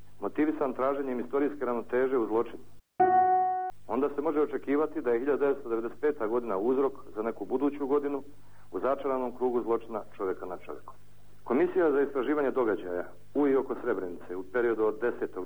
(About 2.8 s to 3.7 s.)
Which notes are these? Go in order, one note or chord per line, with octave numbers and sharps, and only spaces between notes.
F#4 F#5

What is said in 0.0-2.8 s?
motivisan traženjem istorijske ravnoteže u zločinu,